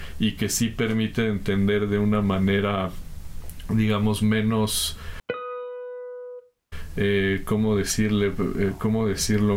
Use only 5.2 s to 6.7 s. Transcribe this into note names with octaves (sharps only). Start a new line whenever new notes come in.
B4 D#6